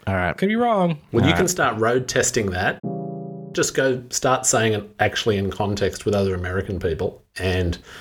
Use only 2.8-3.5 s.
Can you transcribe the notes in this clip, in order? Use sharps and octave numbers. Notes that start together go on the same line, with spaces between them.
C#3 E3 G3